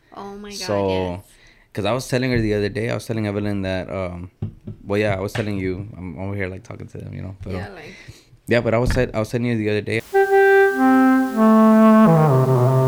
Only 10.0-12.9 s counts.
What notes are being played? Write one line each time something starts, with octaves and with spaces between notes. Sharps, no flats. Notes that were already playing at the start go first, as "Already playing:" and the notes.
G4
G4
C4
A3
E3
D#3
C3
C3
B2
C3